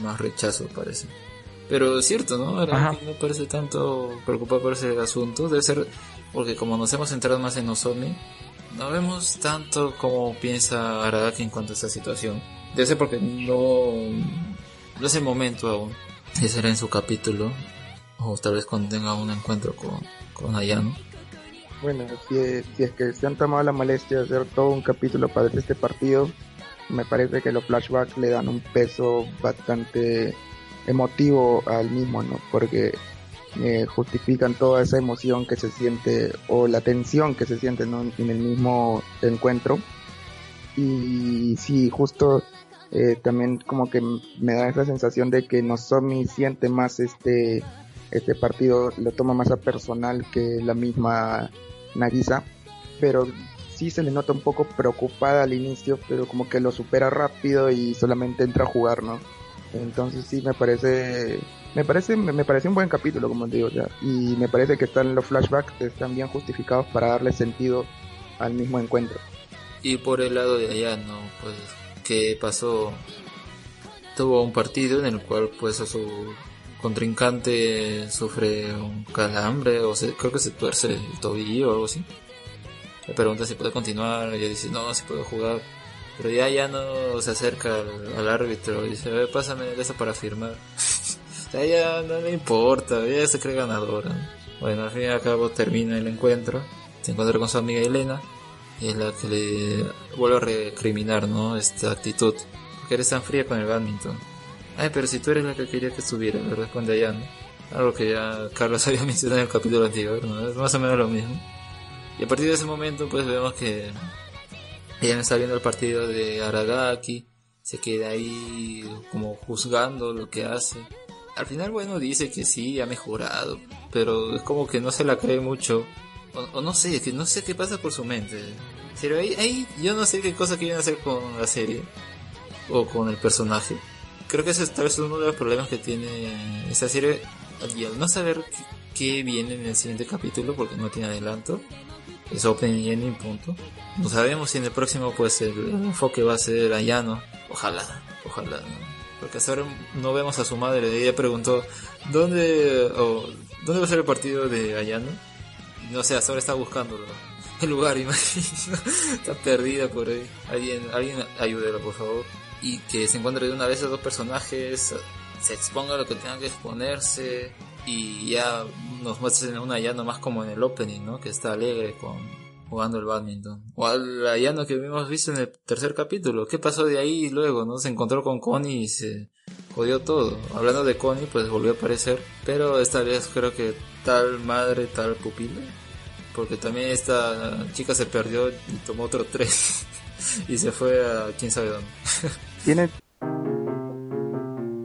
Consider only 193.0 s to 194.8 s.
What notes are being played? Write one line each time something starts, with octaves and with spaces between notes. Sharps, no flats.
C3 D#3
A#2 C#3
C3
C3
A#2 C#3
C3
A#2